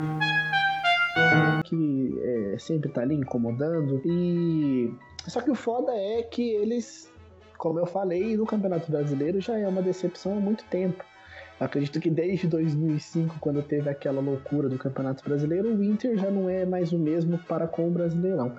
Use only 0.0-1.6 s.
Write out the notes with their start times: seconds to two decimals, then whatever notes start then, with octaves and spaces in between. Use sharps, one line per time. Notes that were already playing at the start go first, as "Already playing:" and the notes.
Already playing: D#3
0.21 G#5
0.53 G5
0.84 F5
1.15 E3 F#5
1.32 D#3